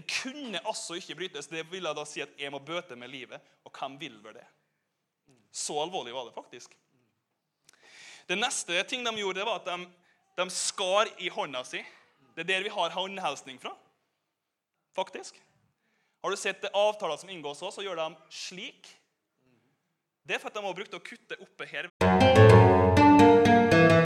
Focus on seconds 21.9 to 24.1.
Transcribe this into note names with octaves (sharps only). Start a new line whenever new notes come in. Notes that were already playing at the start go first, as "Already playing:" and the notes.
F#2
C4
A2
F#2
D4
A#3
A#3
E3
E3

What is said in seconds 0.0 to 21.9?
kunne altså ikke brytes. Det ville da si at jeg må bøte med livet. Og hvem vil vel det? Så alvorlig var det faktisk. Det neste ting de gjorde, det var at de, de skar i hånda si. Det er der vi har håndhelsning fra. Faktisk. Har du sett avtaler som inngås òg, så gjør de slik. Det er for at de har brukt å kutte oppe her